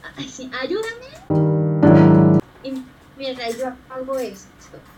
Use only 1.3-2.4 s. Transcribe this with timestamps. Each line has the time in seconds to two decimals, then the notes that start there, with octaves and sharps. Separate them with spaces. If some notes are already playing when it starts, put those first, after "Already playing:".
Already playing: G2 D#3 G3
1.83 G#2 D#3 F#3 D4 E4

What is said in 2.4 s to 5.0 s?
y mira, yo hago esto